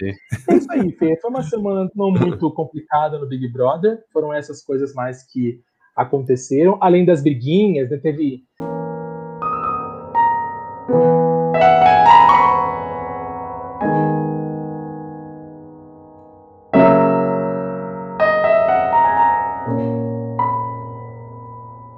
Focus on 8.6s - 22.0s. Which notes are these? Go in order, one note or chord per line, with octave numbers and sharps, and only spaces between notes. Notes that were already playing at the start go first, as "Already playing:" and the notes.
Already playing: E3 A#3 C#4
D#6
E6
D#6
A#5
E3 B3
E5
F#5
F#5
G#5
A#5
B5
C#6
B5
D#3 G#3 B3 G#5
C#3 F#3 A#3 C#4 E5
D#5
E5
F#5
A#5
G#5
A#5
A#2 A#3 C#4
B5